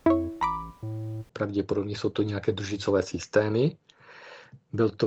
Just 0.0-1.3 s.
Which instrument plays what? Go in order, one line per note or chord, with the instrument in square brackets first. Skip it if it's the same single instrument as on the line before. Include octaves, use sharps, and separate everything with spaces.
[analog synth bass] F2 [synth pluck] E4 C#5
[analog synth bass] A1 [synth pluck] A#5 B5 D6
[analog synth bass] A2